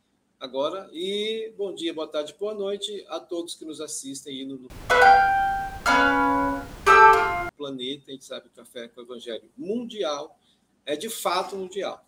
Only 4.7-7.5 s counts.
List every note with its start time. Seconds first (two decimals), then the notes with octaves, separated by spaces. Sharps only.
4.90 B4 E5 F5 C#6
5.01 G5 F6
5.86 C#4 B4 F5 F6
6.87 G4 A4 D#6 E6
7.13 F4